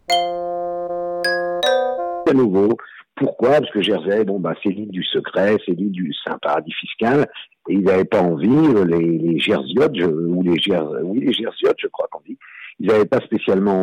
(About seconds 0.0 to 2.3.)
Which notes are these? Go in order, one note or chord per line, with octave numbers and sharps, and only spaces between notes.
F3 F5 G7
F3
F3 G#6
B3 C5 D5
F4